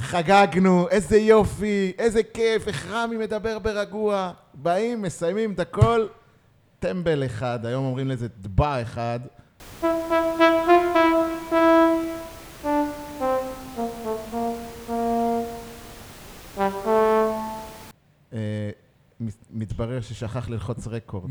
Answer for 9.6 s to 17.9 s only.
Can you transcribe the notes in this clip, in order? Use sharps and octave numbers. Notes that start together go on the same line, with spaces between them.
E4
E4
E4
F4
E4
E4
D4
C4
A#3
A3
A#3
A#3
G3
A3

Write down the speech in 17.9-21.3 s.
אה, מת- מתברר ששכח ללחוץ רקורד.